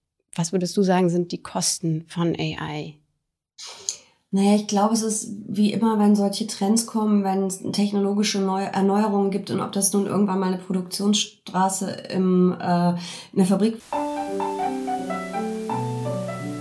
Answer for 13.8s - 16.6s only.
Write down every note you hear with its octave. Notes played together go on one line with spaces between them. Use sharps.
D4 A5
G5
G3
A5
F#5
C4 G5
F#5
F#3
E5
A3 G5
B2 A5
F#3 D5
E5
D3